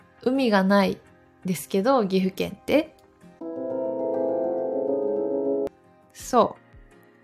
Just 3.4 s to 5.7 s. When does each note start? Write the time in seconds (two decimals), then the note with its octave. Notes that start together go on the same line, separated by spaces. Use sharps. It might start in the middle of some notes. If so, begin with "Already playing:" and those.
3.41 E3 E4
3.56 C3
3.70 C3 A#4
3.85 A3
3.99 E3 G#4
4.14 C3 G4
4.28 C3 F4
4.44 A3 F#4
4.57 E3 G4
4.73 C#3
4.87 C#3 D#4
5.02 G#3 D#4
5.16 E3 E4
5.31 C#3
5.45 C#3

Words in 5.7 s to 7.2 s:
そう。